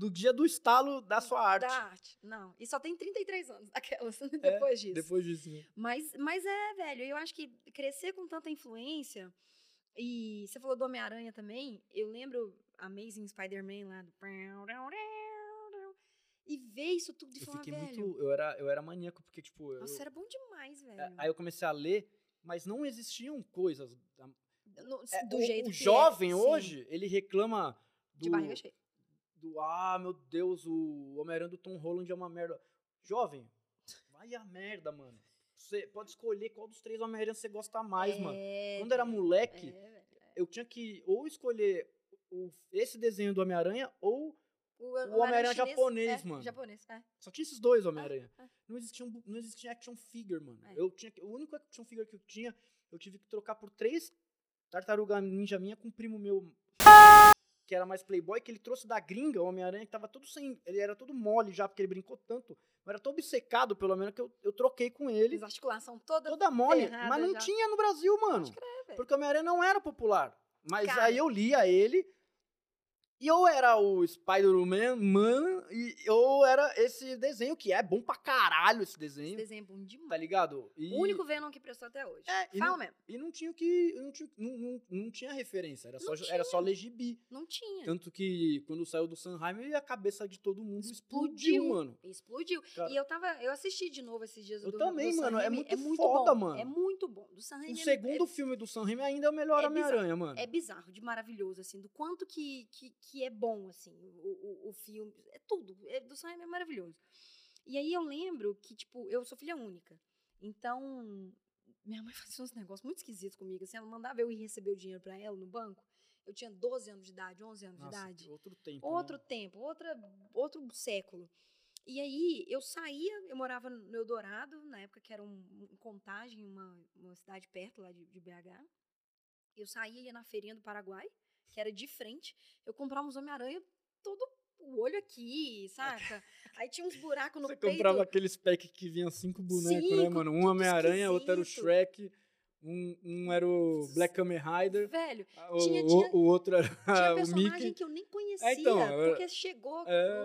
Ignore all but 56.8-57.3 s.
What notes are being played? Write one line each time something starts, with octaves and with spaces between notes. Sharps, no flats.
G#4